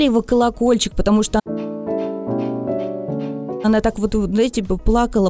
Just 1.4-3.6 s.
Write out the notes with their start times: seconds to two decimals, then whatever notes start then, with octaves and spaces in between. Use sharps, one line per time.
1.46 E3 A3 D4
1.86 G3 C#4 E4 A4 E5
2.26 B2 A3 C#4 E4 G4
2.67 G3 D4 F#4 C#5 E5
3.08 D3 A3 C#4
3.48 F#4 B4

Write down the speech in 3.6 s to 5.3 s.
она так вот, знаете, плакала,